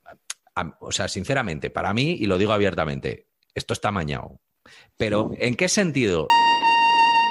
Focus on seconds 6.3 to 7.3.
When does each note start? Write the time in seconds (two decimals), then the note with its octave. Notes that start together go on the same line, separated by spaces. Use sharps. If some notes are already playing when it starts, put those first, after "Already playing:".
Already playing: A#5
6.65 A#5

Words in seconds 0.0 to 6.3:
o sea, sinceramente, para mí, y lo digo abiertamente, esto está amañado. Pero, ¿en qué sentido?